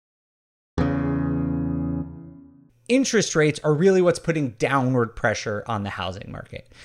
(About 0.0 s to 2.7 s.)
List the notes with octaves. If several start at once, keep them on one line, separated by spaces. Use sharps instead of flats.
E2 C#3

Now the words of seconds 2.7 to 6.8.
interest rates are really what's putting downward pressure on the housing market.